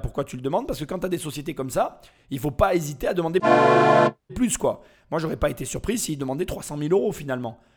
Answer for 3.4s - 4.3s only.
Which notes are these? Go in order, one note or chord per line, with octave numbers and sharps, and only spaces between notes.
B2 D3 A3 F4